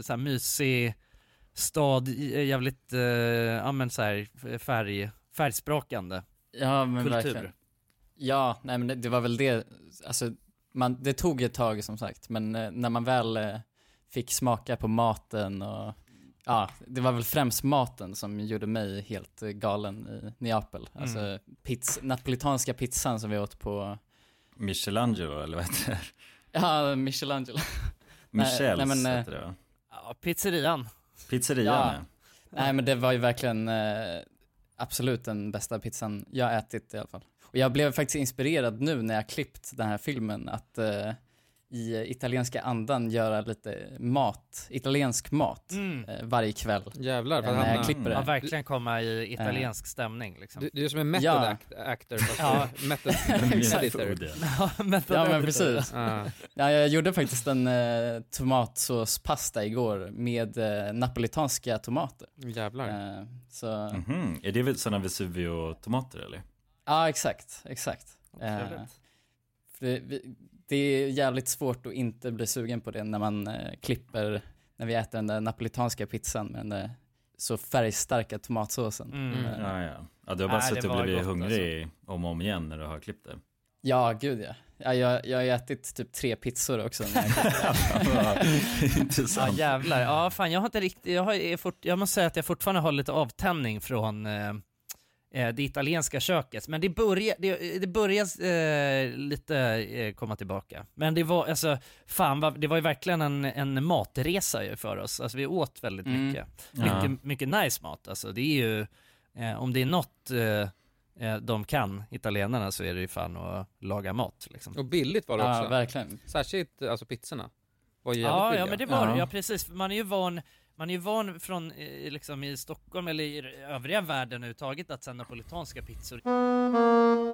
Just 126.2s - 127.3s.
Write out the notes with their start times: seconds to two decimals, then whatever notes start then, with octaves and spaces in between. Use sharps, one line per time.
126.26 B3
126.73 A#3